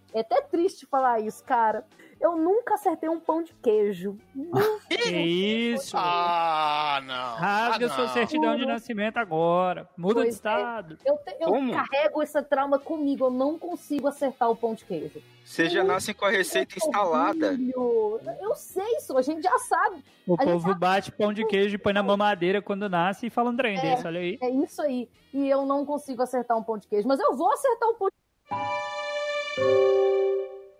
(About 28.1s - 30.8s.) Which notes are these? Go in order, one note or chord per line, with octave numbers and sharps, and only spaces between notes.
D5 G#5 B5
G4 C5 C#5 C#6